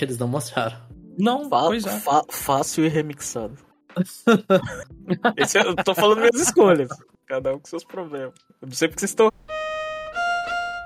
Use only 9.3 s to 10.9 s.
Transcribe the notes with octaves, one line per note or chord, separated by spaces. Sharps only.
D#5
F5
F5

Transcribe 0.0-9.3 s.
eles não mostraram. Não, Fa- pois é. fa- fácil e remixado. Esse é- eu tô falando minhas escolhas. Cada um com seus problemas. Eu não sei porque vocês estão